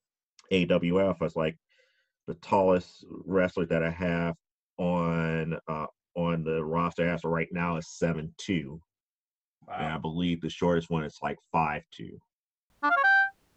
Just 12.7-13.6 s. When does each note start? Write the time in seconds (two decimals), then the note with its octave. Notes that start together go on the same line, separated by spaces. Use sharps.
12.83 D4
12.90 F5
12.97 C#5
13.04 G5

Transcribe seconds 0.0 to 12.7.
AWF, I was like the tallest wrestler that I have on uh, on the roster as of right now is seven two. Wow. And I believe the shortest one is like five two.